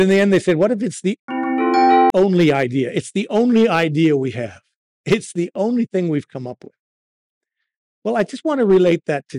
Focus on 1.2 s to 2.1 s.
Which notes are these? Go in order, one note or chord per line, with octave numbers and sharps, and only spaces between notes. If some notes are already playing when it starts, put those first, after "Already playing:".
C4 E4
C4
F4 A4
C4 G5
F4 A4